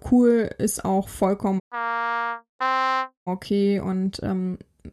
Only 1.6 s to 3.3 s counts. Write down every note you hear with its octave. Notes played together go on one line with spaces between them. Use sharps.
A#3
C4